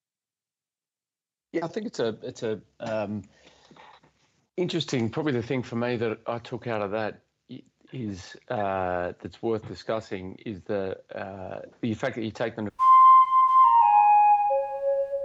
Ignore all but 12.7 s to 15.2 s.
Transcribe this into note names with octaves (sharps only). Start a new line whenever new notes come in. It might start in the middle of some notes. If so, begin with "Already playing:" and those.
C6
C6
A#5
G#5
C#5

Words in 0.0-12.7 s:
Yeah, I think it's a it's a um, interesting. Probably the thing for me that I took out of that is uh, that's worth discussing is the uh, the fact that you take them to